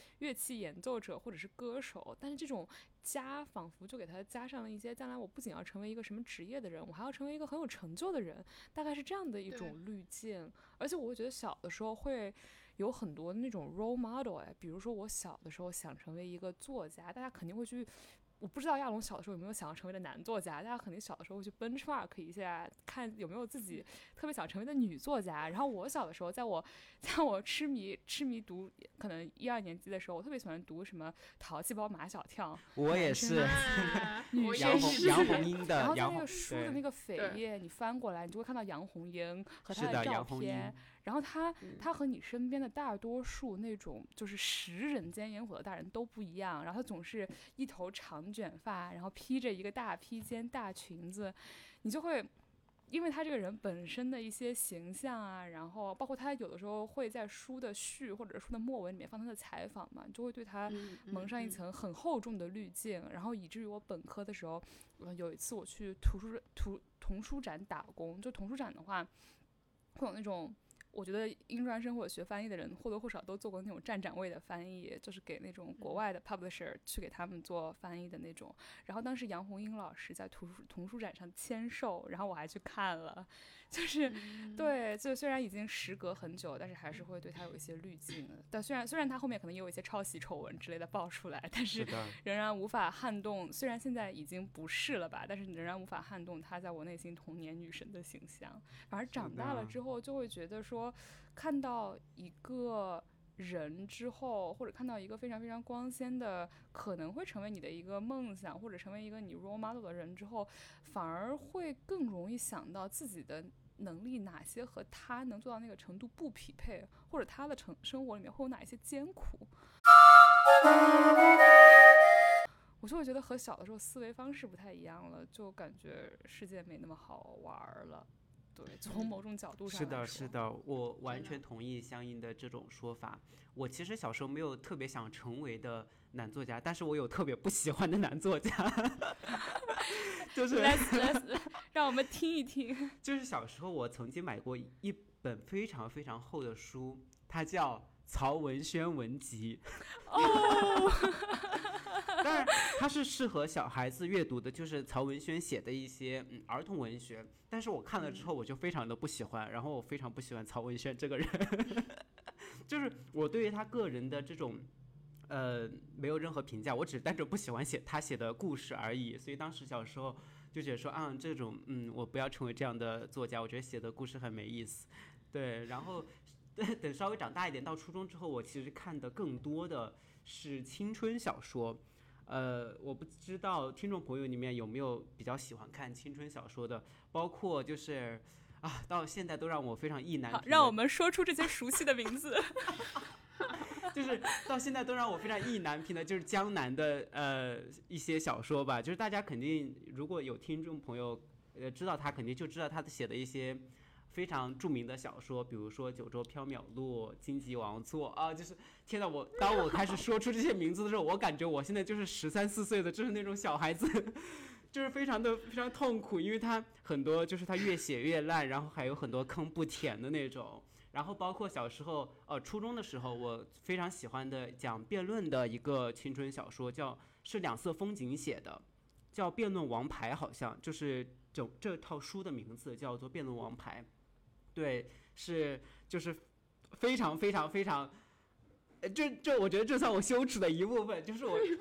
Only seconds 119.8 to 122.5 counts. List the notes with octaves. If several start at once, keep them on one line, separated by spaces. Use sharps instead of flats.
F5 D6 E6 F6
C#5 F5 G#5 A5
D4 D#4 C6
E4 F#5 B5
C#5 D#5 G5
F5